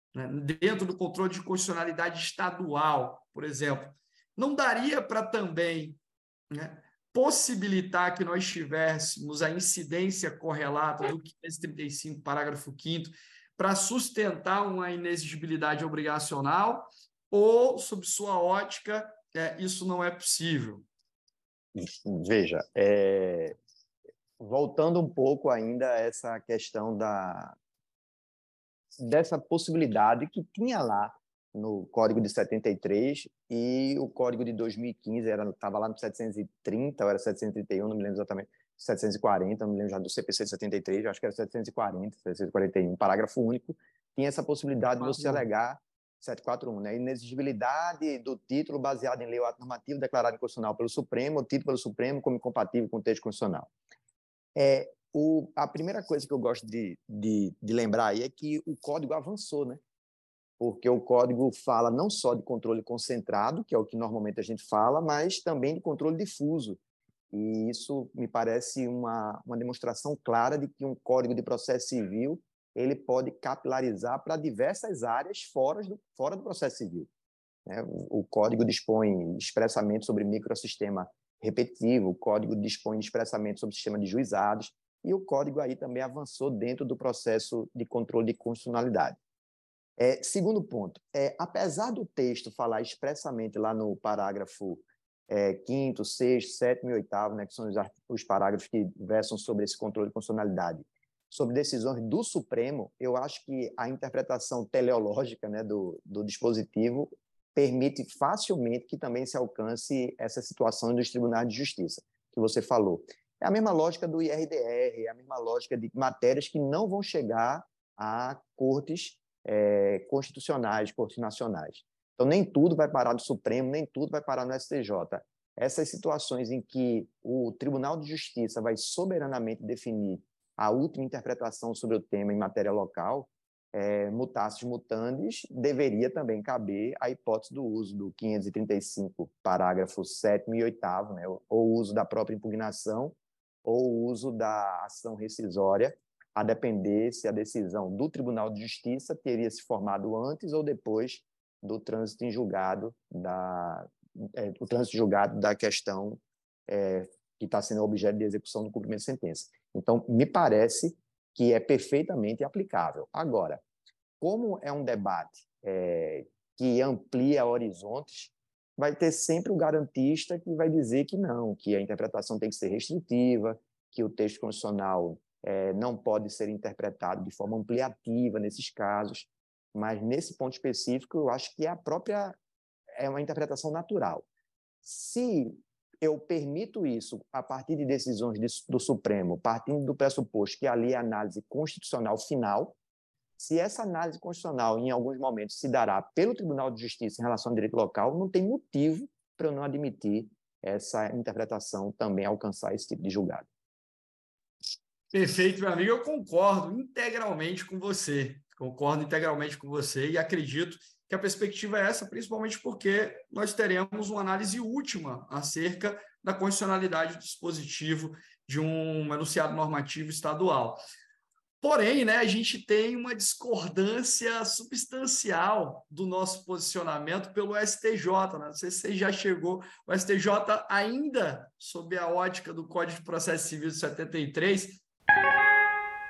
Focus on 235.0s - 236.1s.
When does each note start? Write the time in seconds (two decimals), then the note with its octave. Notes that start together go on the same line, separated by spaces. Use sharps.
235.09 G#5
235.16 G4
235.24 C#5
235.31 G#5
235.38 G#4